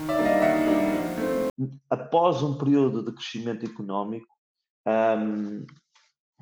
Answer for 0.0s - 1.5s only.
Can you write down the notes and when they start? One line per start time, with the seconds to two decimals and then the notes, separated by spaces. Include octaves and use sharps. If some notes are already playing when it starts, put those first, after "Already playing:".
Already playing: D#3
0.09 D5 E5
0.17 G3 A#3 D4
0.25 D#5 F5
0.42 D#3 E5 F#5
0.67 G3 A#3 D4
0.93 F3
1.18 A3 C4